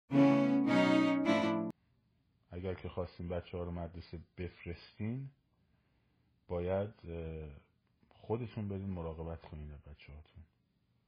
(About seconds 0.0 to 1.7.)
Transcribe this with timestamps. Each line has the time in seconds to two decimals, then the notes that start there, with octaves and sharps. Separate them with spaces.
0.10 C#3 E3 A3 B3 C#4
0.67 B2 F#3 B3 C#4 D#4
1.24 A2 F3 A3 D4 E4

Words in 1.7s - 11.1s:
اگر که خواستین بچه ها رو مدرسه بفرستین باید خودتون برین مراقبت کنین بچه هاتون.